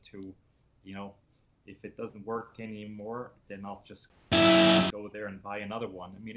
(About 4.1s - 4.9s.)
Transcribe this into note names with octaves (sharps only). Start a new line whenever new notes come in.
F#2 E4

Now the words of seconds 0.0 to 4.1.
to, you know, if it doesn't work anymore, then I'll just